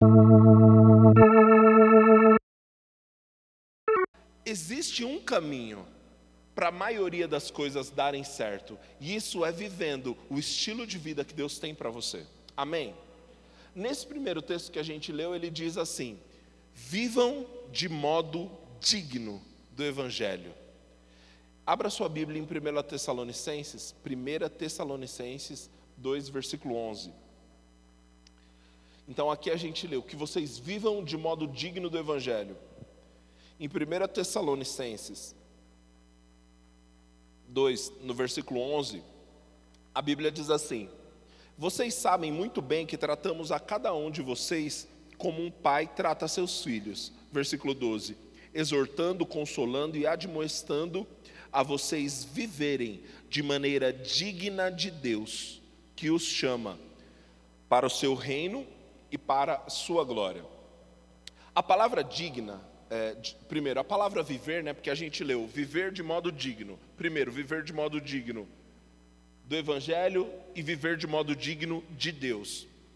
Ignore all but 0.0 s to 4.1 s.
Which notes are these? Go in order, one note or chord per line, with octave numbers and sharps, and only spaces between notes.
A2 A3
A3 A4
A4
F#4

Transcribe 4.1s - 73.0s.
existe um caminho para a maioria das coisas darem certo, e isso é vivendo o estilo de vida que Deus tem para você. Amém? Nesse primeiro texto que a gente leu, ele diz assim: vivam de modo digno do Evangelho. Abra sua Bíblia em 1 Tessalonicenses, 1 Tessalonicenses 2, versículo 11. Então aqui a gente leu que vocês vivam de modo digno do Evangelho. Em 1 Tessalonicenses 2, no versículo 11, a Bíblia diz assim: vocês sabem muito bem que tratamos a cada um de vocês como um pai trata seus filhos. Versículo 12: exortando, consolando e admoestando a vocês viverem de maneira digna de Deus, que os chama para o seu reino e para a sua glória. A palavra digna, é, primeiro, a palavra viver, né, porque a gente leu viver de modo digno. Primeiro, viver de modo digno do Evangelho e viver de modo digno de Deus,